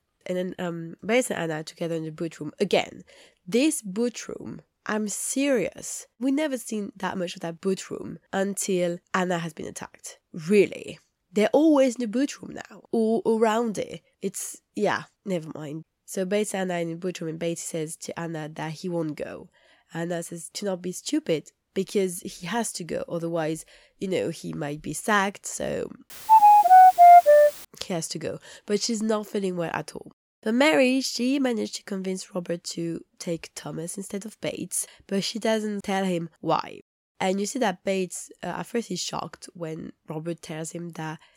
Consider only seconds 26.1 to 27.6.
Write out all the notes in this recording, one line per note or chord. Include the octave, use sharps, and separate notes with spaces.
A5
G#5
F5
F#5
F5
D5